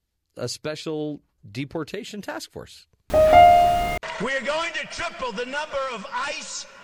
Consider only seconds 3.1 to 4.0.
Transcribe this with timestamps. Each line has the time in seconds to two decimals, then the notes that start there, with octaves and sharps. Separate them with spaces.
3.14 D#5
3.33 F5